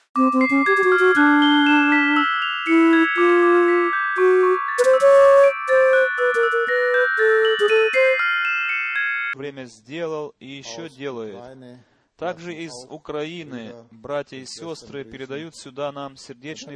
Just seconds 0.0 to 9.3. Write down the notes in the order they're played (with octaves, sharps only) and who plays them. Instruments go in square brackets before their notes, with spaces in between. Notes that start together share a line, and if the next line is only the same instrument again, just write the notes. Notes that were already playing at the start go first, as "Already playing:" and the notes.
[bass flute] C4 [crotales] D6
[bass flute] C4
[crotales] C7
[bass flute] C#4
[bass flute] G4 [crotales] G#6
[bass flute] G4
F#4
[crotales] F6
[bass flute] F#4
[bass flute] D4 [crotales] F#6
[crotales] G7
E7
B6
E6
F7
[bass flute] E4 [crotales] C#7
[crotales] G#6
[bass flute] F4 [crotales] D6
[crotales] D6
B6
G6
[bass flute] F#4 [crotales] C#6
[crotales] C#6
A6
[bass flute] B4
C5
[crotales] E6
[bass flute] C#5
[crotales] D6
D7
[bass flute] C5 [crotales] A6
[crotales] F#6
[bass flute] B4 [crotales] E6
[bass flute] A#4
[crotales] E6
[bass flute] A#4
[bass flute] B4 [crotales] A#6
[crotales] G6
[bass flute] A4 [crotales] A6
[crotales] F#7
[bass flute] G#4
[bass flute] A4 [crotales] D#7
[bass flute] C5 [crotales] C7
[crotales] F6
E7
C#7
G#6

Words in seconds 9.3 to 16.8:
время сделал и еще делает. Также из Украины братья и сестры передают сюда нам сердечный